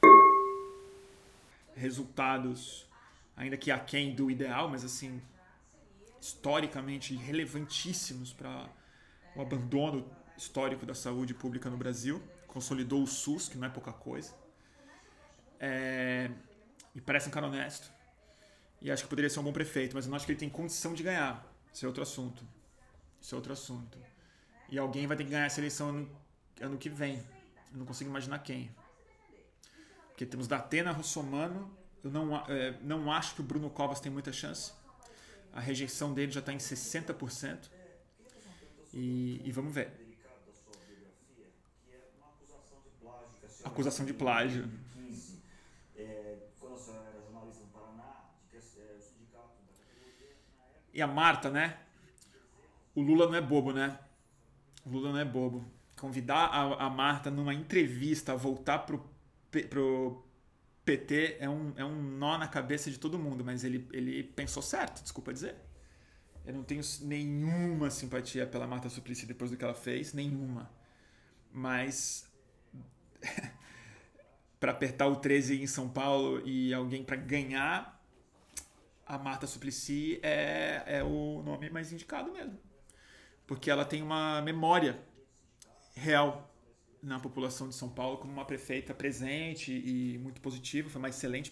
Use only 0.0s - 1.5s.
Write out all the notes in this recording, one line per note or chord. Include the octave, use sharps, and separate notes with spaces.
G4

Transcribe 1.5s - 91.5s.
resultados, ainda que aquém do ideal, mas assim, historicamente relevantíssimos para o abandono histórico da saúde pública no Brasil. Consolidou o SUS, que não é pouca coisa. É... Parece um cara honesto. E acho que poderia ser um bom prefeito, mas eu não acho que ele tem condição de ganhar. Isso é outro assunto. Isso é outro assunto. E alguém vai ter que ganhar essa eleição ano, ano que vem. Eu não consigo imaginar quem. Porque temos Datena Russomano. Eu não, é, não acho que o Bruno Covas tem muita chance. A rejeição dele já está em 60%. E, e vamos ver. Acusação de plágio. E a Marta, né? O Lula não é bobo, né? O Lula não é bobo. Convidar a, a Marta numa entrevista a voltar pro, pro PT é um, é um nó na cabeça de todo mundo, mas ele, ele pensou certo, desculpa dizer. Eu não tenho nenhuma simpatia pela Marta Suplicy depois do que ela fez, nenhuma. Mas para apertar o 13 em São Paulo e alguém para ganhar, a Marta Suplicy é, é o nome mais indicado mesmo. Porque ela tem uma memória real na população de São Paulo como uma prefeita presente e muito positiva, foi uma excelente